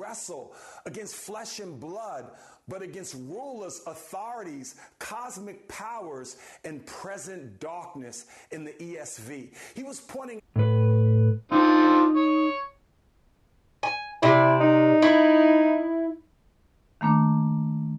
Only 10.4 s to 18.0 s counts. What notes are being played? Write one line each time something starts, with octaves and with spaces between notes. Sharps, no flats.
A2 B4
C4 D4 D#4 F4
C#5
G#5
C3 E4 D5
D#4
E4
D#3 A3 A#3 D4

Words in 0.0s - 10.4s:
wrestle against flesh and blood, but against rulers, authorities, cosmic powers, and present darkness in the ESV. He was pointing